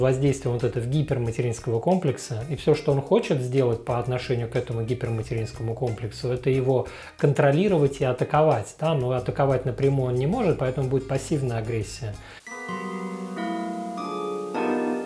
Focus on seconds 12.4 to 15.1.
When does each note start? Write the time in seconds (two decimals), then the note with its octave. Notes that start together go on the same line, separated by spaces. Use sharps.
12.47 A#3 B3 B6
12.69 F#3 G3 C6
13.36 A3 E4 F5
13.98 D3 F3 G#4 D6 D#6
14.55 B3 D#4 F4 G4 A#4 A5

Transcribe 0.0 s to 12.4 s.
воздействием вот этого гиперматеринского комплекса, и все, что он хочет сделать по отношению к этому гиперматеринскому комплексу, это его контролировать и атаковать. Да? Но атаковать напрямую он не может, поэтому будет пассивная агрессия.